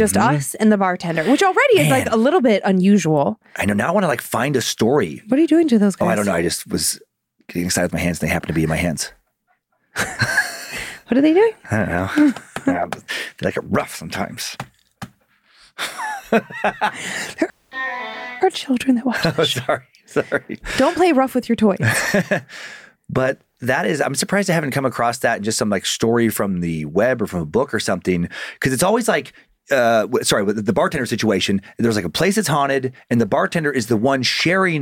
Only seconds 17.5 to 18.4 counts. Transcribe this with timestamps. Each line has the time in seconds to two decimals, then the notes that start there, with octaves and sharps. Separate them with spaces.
17.73 C4
17.86 B3
18.00 A3
18.13 B3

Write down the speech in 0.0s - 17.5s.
just us and the bartender, which already is like Mm-hmm. A little bit unusual. I know now. I want to like find a story. What are you doing to those guys? Oh, I don't know. I just was getting excited with my hands. and They happen to be in my hands. What are they doing? I don't know. Yeah, they like it rough sometimes. There